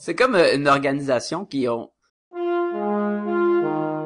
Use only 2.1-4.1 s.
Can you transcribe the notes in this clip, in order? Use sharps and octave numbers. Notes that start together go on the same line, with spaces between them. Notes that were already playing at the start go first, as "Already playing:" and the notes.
F4
G#3
F4
D#3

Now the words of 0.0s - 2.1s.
C'est comme euh, une organisation qui ont